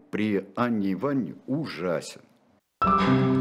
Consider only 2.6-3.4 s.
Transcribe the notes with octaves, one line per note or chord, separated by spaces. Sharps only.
E6
G3 D6
C3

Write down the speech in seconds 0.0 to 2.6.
при Анне Ивановне ужасен.